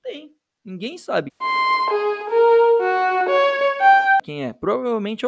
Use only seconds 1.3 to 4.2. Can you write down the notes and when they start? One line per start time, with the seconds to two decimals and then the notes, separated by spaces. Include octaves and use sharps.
1.43 C6
1.91 G#4
2.30 A#4
2.81 F#4
3.29 C#5
3.81 G5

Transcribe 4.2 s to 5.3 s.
quem é. Provavelmente é